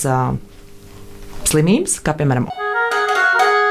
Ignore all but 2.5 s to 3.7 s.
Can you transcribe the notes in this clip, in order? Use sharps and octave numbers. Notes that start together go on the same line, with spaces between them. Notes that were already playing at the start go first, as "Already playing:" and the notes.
Already playing: F#5
G#4
A#4
G#4 F#5
G#4 F#5
F#4 F5
A#4
G#4 F#5